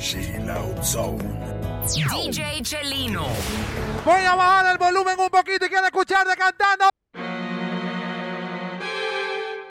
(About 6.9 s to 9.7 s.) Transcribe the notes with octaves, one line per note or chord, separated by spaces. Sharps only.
F3 F#3 A#3 D#5
G4 A4 C5 G5 G#5